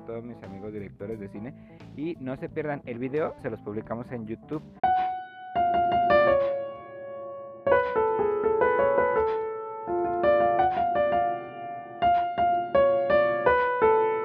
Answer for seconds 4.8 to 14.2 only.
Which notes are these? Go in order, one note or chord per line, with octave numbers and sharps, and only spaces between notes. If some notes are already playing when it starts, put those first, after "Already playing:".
F#5
F5
F5
F5
D5
C#5
C#5
B4
A4
G#4
A4
B4
C#5
B4
A4
F4
F4
D5
F5
F#5
F5
D5
F5
F5
F5
C#5
D5
B4
A4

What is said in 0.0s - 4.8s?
todos mis amigos directores de cine y no se pierdan el video, se los publicamos en YouTube,